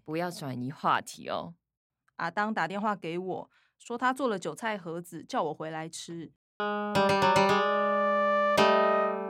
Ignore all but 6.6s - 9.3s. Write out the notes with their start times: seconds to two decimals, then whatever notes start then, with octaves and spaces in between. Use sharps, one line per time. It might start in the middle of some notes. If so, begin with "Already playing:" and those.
Already playing: G#3
6.95 G3 D5
7.09 G3
7.22 F#3
7.36 G3
7.49 G#3
8.57 G3 A3 D#5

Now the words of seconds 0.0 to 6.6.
不要转移话题哦。阿当打电话给我说他做了韭菜盒子，叫我回来吃。